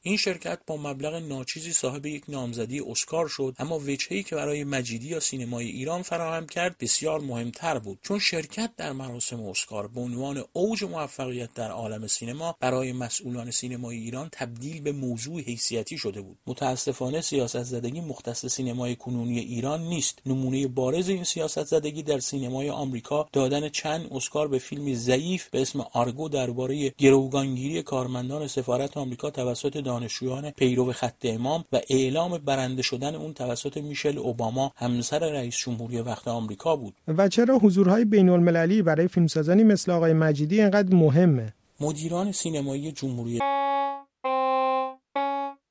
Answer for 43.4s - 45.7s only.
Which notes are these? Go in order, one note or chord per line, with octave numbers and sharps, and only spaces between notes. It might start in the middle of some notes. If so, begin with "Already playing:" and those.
Already playing: C#4
C4
C#4